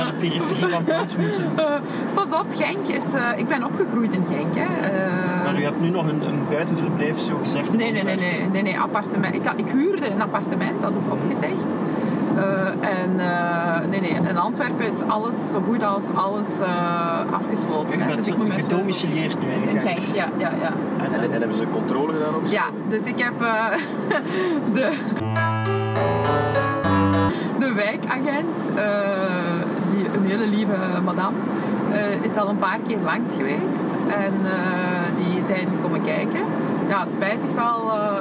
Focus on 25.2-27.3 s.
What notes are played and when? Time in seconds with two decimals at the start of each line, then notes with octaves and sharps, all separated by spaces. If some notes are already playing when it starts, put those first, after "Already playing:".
Already playing: A2
25.36 E4
25.66 G4
25.96 E2
26.25 D3
26.55 C#4
26.84 G2 E3
27.13 E3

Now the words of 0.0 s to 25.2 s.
de periferie van moeten. Eh, pas op, Genk is... eh, ik ben opgegroeid in Genk. Hè. Eh, Maar u hebt nu nog een, een buitenverblijf, zo gezegd. Nee, nee, nee, nee, nee, nee appartement. Ik, ik huurde een appartement, dat is opgezegd. Eh, en eh, nee, nee, in Antwerpen is alles zo goed als alles eh, afgesloten. U hè. bent Dus ik moet met- gedomicileerd nu in Genk. Ja, ja, ja. En, En, en, en hebben ze controle gedaan ook? Ja, dus ik heb eh, de,